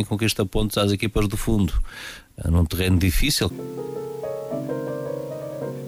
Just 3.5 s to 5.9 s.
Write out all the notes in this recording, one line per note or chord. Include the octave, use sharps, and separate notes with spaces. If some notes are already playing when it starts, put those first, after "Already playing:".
Already playing: C#2 C3 F3
A4
G#4 A#4
A4
C#5 D#5
C#2 C3 D#3 D5 E5
A#4 C5
C5 D5
B4 C#5
D#5
D5
C#5
C#2 B2 F#3 A#4 C5